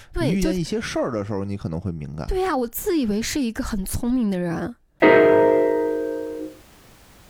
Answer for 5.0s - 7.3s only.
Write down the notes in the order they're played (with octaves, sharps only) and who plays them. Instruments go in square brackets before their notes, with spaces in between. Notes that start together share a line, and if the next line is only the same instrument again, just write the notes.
[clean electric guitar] D#4 F#4 G#4 A#4 C5 E5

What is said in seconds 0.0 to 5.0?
遇见一些事儿的时候，你可能会敏感。对呀、我自以为是一个很聪明的人，